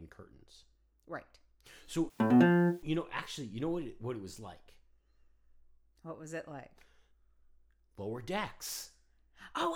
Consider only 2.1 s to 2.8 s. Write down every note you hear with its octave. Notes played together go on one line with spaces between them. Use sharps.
A2
B2
F3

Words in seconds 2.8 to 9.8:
you know actually you know what it, what it was like What was it like? lower decks Oh,